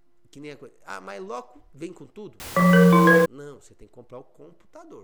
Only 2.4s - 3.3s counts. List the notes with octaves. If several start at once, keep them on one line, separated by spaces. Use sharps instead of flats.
F3
A#4
E4
B4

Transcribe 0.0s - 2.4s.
que nem a coisa. Ah, mas logo vem com tudo?